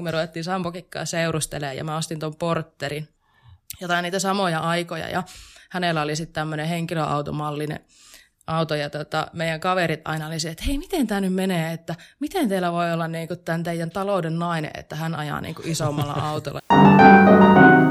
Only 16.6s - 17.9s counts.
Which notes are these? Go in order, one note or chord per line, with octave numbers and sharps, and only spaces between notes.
G2 D3 G3 A#5
A5
G2 F#3 A3 G5
G2 F#3 A3 D#5
A#5
C3 D#3 F#3 F#5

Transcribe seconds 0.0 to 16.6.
me ruvettiin Sampokikkaa seurustelemaan ja mä ostin ton porterin jotain niitä samoja aikoja ja hänellä oli sitten tämmöinen henkilöautomallinen auto ja tota, meidän kaverit aina oli se, että hei, miten tämä nyt menee, että miten teillä voi olla niinku tämän teidän talouden nainen, että hän ajaa niinku isommalla autolla.